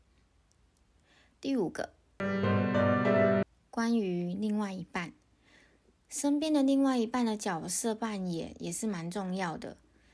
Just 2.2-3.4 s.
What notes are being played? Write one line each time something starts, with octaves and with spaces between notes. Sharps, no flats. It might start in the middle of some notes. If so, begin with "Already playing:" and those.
Already playing: G3
B2 C5
B2 D5
G3 E5